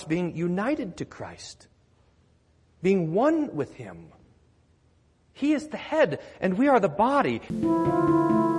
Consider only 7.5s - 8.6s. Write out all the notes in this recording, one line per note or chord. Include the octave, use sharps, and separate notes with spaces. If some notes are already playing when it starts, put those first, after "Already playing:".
Already playing: F3 A3
E4
D3 F4
E4
F3 A3 E4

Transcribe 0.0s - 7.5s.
being united to Christ, being one with Him. He is the head and we are the body.